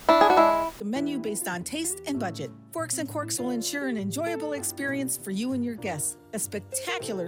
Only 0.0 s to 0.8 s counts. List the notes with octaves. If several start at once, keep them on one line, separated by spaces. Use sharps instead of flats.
D4 E4
G#4
F#4
G#3 E4